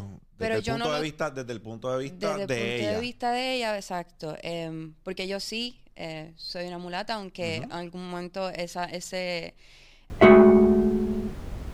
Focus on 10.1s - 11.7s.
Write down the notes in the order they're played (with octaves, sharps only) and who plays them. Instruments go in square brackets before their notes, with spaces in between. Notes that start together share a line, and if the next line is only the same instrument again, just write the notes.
[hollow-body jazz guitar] G#3 A3 F#4 E5